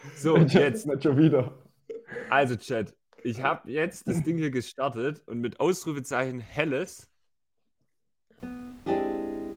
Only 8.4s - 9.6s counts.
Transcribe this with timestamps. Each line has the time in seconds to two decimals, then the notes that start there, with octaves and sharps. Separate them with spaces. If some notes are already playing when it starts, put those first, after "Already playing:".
8.43 B3
8.86 G#3 C4 D4 E4 G4 G#4